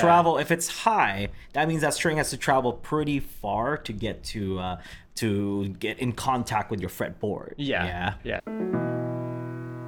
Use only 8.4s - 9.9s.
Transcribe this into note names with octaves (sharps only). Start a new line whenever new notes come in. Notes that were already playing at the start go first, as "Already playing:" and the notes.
A3
F#3
B2 E3